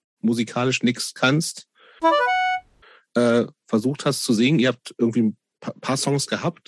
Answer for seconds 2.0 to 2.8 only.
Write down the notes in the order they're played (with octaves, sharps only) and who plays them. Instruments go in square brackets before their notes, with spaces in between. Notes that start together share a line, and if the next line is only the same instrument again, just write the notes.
[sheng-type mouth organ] E4
D5
B4
F#5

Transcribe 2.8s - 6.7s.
äh, versucht hast zu singen. Ihr habt irgendwie ein pa- paar Songs gehabt.